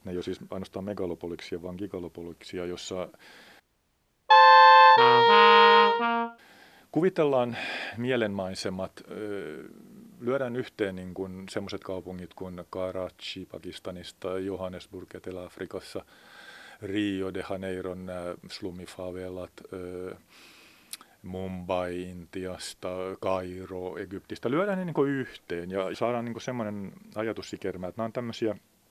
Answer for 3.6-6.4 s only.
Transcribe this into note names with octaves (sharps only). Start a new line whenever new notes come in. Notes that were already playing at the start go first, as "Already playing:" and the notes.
C5 A5
B2 A#4
G#3
A#3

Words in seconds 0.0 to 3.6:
Ne ei ole siis ainoastaan megalopoliksia, vaan gigalopoliksia, jossa